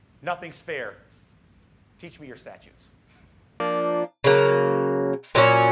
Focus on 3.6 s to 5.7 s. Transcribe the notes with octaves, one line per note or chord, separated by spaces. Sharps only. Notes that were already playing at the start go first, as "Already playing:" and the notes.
Already playing: F3 A#3 D4
C#3 F#3 A#3
A#2 F#3 A3 C#4